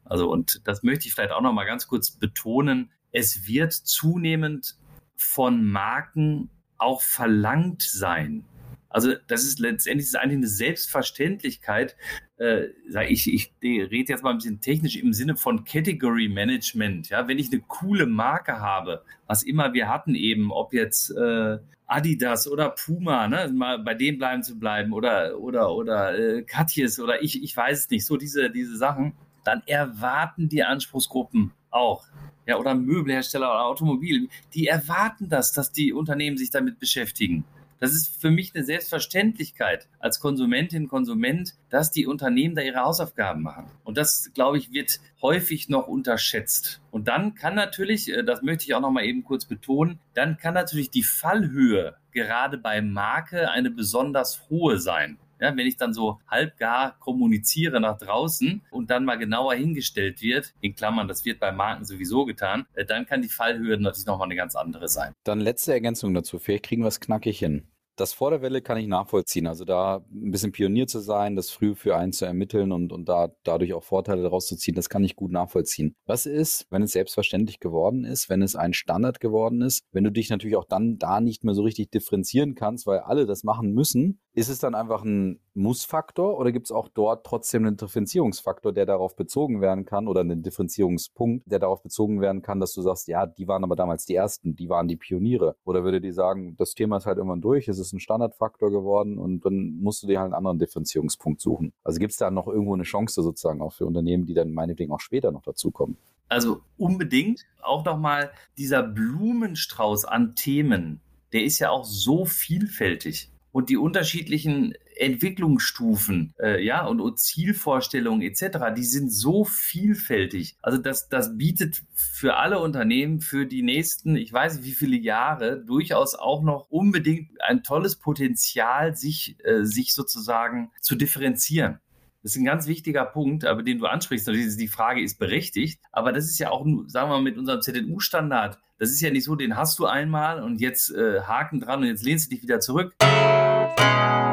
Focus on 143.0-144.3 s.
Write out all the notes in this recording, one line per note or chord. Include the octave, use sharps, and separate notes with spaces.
C#3 F#3 A3 E4
B2 G#3 C#4